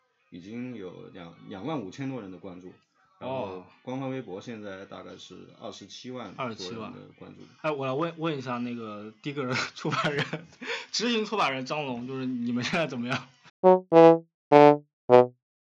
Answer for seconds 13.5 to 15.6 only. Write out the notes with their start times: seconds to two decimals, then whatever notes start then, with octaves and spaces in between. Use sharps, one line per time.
13.64 F#3
13.93 E3
14.52 D3
15.10 B2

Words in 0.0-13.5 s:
已经有两两万五千多人的关注，然后哦官方微博现在大概是二十七万二十七万的关注。哎，我来问问一下那个第一个人出版人，执行出版人张龙，就是你们现在怎么样？